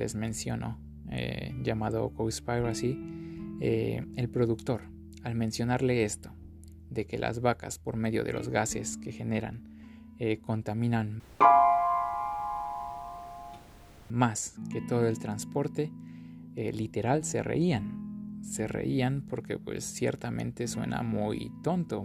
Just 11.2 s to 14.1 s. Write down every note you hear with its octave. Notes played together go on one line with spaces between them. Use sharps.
F5 G#5 B5 C6 D6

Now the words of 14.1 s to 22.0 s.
más que todo el transporte, literal se reían. Se reían porque pues ciertamente suena muy tonto,